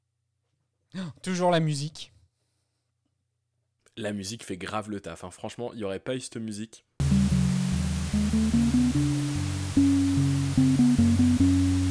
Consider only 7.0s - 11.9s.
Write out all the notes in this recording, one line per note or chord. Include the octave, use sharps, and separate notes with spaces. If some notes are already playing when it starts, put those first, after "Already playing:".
Already playing: D#2 C#3
G3
C#3 F#3
D#2
D#2 G#3
A3
C#3 A#3
B3
C#3 D4
F#2
F#2 C#4
C#3
C#3 C4
B3
F#2 A#3
B3
F#2 C#4